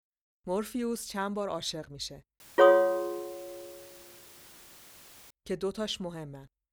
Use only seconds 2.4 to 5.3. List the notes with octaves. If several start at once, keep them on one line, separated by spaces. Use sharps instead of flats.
F4 G#4 C#5 F#5 C6 D#6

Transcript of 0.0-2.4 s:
مورفیوس چند بار عاشق میشه